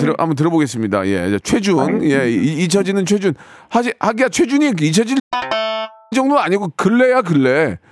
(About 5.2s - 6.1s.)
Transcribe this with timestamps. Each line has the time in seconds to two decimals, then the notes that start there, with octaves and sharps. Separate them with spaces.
5.33 B3
5.42 C3
5.51 A3